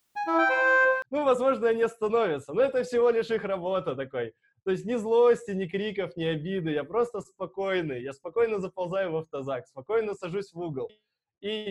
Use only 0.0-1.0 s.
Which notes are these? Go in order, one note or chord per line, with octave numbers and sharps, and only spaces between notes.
G#5
E4
G5
C5